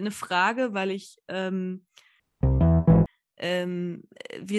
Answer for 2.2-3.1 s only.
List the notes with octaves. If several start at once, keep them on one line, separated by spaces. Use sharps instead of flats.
C2
E2
G#1 E3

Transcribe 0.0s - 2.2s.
eine Frage, weil ich ähm,